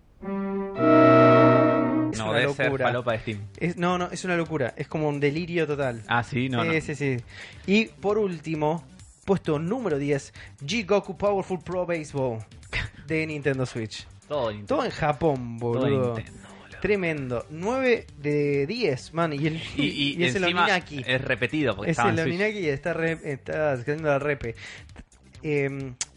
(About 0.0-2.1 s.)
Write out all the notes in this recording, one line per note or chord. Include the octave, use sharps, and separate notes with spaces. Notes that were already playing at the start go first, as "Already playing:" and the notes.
G3
B2 C#4 D#4 A#4 E5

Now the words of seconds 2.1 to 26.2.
Es no, una locura. falopa de Steam. Es- no, no, es una locura. Es como un delirio total. Ah, sí, no, sí, no. sí, sí. Y por último, puesto número 10, G-Goku Powerful Pro Baseball de Nintendo Switch. Todo Nintendo. Todo en Japón, Todo boludo. Nintendo, boludo. Tremendo. 9 de 10, man. Y, el, Y, y, y es el Oninaki. es repetido porque Es el. Oninaki y está, re- está haciendo la repe. Eh,